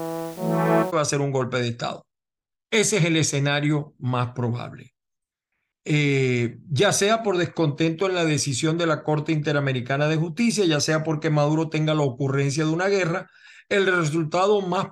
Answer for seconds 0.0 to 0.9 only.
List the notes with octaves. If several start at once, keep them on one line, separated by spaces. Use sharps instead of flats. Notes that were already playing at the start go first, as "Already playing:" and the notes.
Already playing: E3
E3 F#3 A3